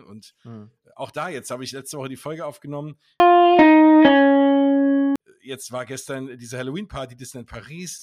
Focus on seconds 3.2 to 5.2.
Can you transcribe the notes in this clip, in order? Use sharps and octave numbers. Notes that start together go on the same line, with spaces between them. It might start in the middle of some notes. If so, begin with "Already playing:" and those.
Already playing: F4
D#4
C#4